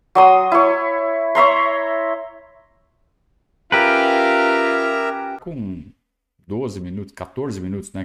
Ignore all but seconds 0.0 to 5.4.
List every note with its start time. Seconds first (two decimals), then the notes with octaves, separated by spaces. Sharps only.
0.15 F#3 C6 D#6
0.52 E4 C#5
1.35 C#5 E5 A#5 C6
3.72 C#4 F4 G4 A#4 B4 E5 A#5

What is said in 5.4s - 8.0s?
com 12 minutos, 14 minutos, né?